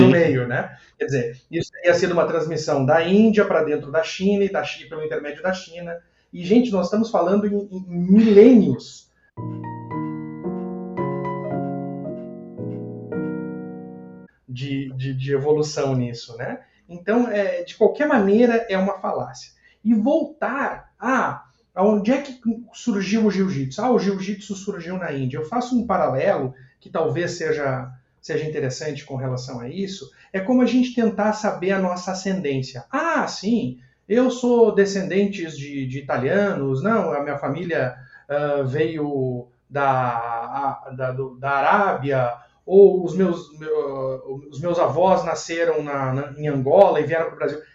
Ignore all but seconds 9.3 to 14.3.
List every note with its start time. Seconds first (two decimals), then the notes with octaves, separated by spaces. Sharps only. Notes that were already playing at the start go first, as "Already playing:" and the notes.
9.37 A#2 F3 A#3 D#4 B5
9.64 A#5
9.91 D#3 A#3 D#4 B5
10.44 F#3 A#3 F4
10.97 C#3 F#3 C#4 F4 B5
11.25 B5
11.44 D#5
11.51 C#3 F#3 C#4 F4 F5
12.04 F#3 A#3 F4 D#5
12.58 A#2 F3 G#3 B3 D#4 B4
13.12 D#3 F#3 B3 D#4 A#4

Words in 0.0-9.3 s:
no meio, né? Quer dizer, isso teria sido uma transmissão da Índia para dentro da China e da China pelo intermédio da China. E, gente, nós estamos falando em, em milênios